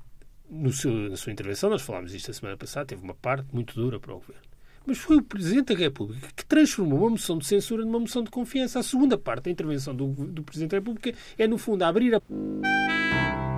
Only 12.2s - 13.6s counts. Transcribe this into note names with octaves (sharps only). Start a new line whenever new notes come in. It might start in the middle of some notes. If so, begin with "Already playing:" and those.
G#1
G5
E4
C2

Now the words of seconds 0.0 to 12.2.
no seu, na sua intervenção, nós falámos isto a semana passada, teve uma parte muito dura para o Governo. Mas foi o Presidente da República que transformou uma moção de censura numa moção de confiança. A segunda parte da intervenção do, do Presidente da República é, no fundo, abrir a